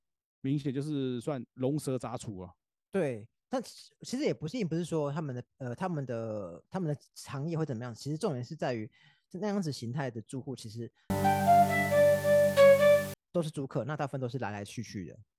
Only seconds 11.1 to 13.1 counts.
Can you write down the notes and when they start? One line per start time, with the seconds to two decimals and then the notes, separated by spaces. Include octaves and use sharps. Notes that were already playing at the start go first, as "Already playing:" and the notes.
Already playing: G2 D3 G3
11.23 G5
11.45 F5
11.68 E5
11.90 D5
12.23 D5
12.56 C#5
12.78 D5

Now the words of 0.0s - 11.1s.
明显就是算龙蛇杂处啊。对，但其其实也不是，并不是说他们的呃他们的他们的行业会怎么样，其实重点是在于那样子形态的住户其实